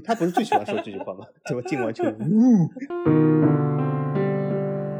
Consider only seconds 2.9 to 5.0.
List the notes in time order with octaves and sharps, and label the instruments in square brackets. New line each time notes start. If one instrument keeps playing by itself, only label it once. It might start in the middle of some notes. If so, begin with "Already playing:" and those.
Already playing: [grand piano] F4
[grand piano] B2 [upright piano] D#3
[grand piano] B2 [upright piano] D3
[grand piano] C4
G3
G3